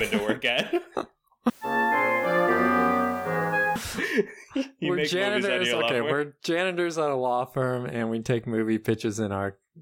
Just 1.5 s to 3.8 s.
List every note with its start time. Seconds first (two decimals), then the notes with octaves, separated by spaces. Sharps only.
1.63 C#2 C#3 A#3 A5
1.91 A#2 C4 D4 G#5 C6
2.23 F3 D5
2.48 F#2 B3 G4
3.24 G#2 E3 G#3
3.52 G#5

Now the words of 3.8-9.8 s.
you we're make movies at janitors. Okay, we're janitors at a law firm, and we take movie pitches in our